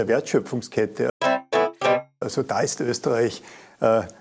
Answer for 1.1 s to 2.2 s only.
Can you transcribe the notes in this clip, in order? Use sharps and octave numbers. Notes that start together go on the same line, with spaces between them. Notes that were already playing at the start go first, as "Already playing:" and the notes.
G3 C4 E4
A2 E3 B3 E4
B2 G3 C4 G4